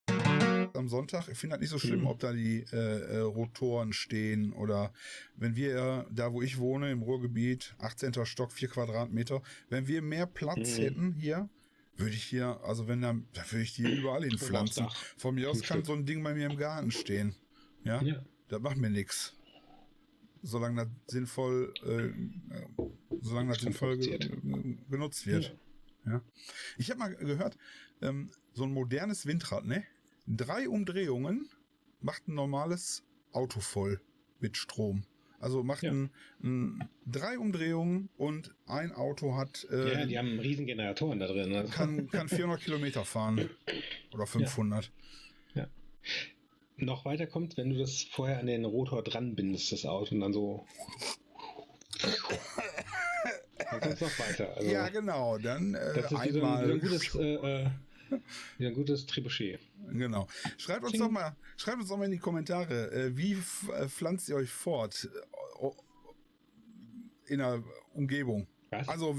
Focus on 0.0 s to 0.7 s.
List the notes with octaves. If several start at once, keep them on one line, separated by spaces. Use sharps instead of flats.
F#3 A#3
E3
D3 F#3
F#3 A#3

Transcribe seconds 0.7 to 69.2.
am Sonntag. Ich finde das nicht so schlimm, Mhm. ob da die äh, äh, Rotoren stehen oder wenn wir ja, da wo ich wohne, im Ruhrgebiet, 18. Stock, 4 Quadratmeter, wenn wir mehr Platz Mhm. hätten hier, würde ich hier, also wenn da, da würde ich die überall hinpflanzen. Von mir aus kann so ein Ding bei mir im Garten stehen. Ja, Ja. das macht mir nichts. Solange das sinnvoll, äh, äh, solange das sinnvoll genutzt wird. Ja. Ich habe mal gehört, ähm, so ein modernes Windrad, ne? Drei Umdrehungen macht ein normales Auto voll mit Strom. Also macht Ja. ein, ein, drei Umdrehungen und ein Auto hat äh, ja, die haben riesen Generatoren da drin. Ne? kann, kann 400 Kilometer fahren oder 500. Noch weiter kommt, wenn du das vorher an den Rotor dran bindest, das Auto, und dann so. Dann noch weiter. Also, Ja, genau. Dann äh, das ist wie so ein, einmal. gutes, äh, äh, wie ein gutes Trebuchet. Genau. Schreibt uns Kling. doch mal, schreibt uns doch mal in die Kommentare, äh, wie äh, pflanzt ihr euch fort äh, in der Umgebung? Was? Also